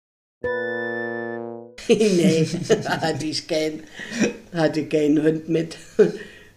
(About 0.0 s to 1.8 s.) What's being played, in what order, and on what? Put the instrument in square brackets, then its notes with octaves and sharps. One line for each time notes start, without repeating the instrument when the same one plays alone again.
[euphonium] A#2 [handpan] B4 [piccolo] A6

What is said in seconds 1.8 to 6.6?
nee, hatte ich keinen, hatte keinen Hund mit.